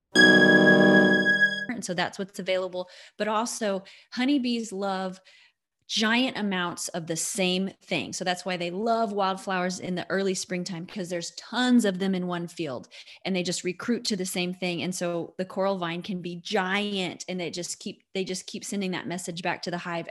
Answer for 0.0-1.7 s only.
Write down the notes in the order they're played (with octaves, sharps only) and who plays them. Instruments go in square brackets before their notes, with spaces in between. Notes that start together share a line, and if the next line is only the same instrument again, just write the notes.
[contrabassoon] B1 [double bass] D#3 G3 [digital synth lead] G#6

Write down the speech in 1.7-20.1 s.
And so that's what's available. But also, honeybees love giant amounts of the same thing. So that's why they love wildflowers in the early springtime because there's tons of them in one field and they just recruit to the same thing. And so the coral vine can be giant and they just keep they just keep sending that message back to the hive.